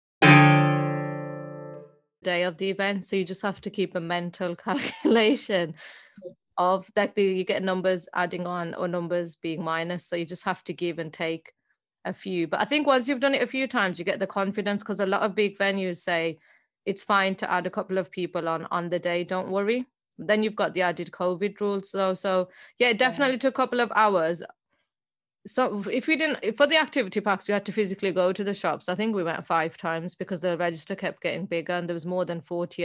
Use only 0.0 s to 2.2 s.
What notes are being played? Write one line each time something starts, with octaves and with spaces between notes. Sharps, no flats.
D3 F3 A4 C#5 G5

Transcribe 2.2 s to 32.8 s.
day of the event. So, you just have to keep a mental calculation of like the, you get numbers adding on or numbers being minus. So you just have to give and take a few. But i think once you've done it a few times you get the confidence because a lot of big venues say it's fine to add a couple of people on on the day don't worry. Then you've got the added covid rules so so yeah it definitely yeah. took a couple of hours. So if we didn't for the activity packs we had to physically go to the shops. I think we went five times because the register kept getting bigger and there was more than 40